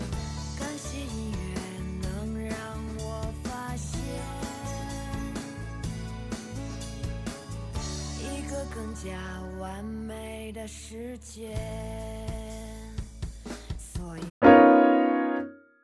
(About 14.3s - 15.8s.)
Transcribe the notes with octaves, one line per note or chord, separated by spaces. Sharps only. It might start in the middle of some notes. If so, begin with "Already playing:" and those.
B3 C#4 D#4 F4 A#4 C#5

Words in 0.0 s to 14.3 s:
时间，所以。